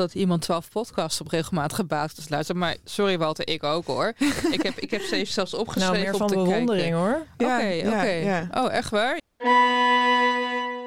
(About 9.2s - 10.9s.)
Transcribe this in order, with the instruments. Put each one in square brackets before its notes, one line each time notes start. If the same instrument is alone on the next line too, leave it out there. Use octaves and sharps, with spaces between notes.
[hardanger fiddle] B3 B5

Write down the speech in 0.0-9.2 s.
dat iemand 12 podcasts op regelmatige basis luistert. Maar sorry, Walter, ik ook hoor. ik, heb, ik heb ze zelfs opgeschreven. Nou, meer om van bewondering kijken. hoor. Ja, Oké, ja, oké. ja. Oh, echt waar?